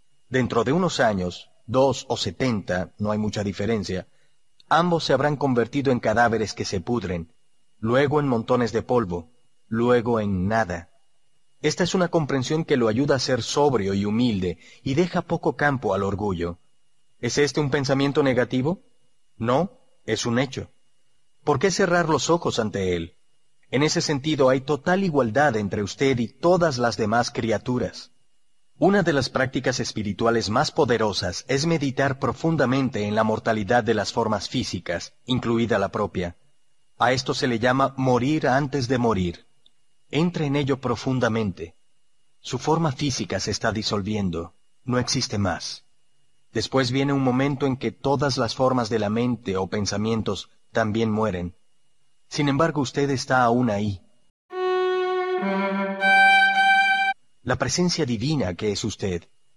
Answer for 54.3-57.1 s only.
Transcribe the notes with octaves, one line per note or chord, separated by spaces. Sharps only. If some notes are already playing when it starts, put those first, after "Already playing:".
F#4
G3
G5
G5